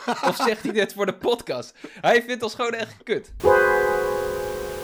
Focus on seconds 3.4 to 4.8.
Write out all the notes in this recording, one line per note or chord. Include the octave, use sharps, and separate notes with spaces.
F#4 G#4 B4 C5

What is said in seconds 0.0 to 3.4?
Of zegt hij dit voor de podcast? Hij vindt ons gewoon echt kut.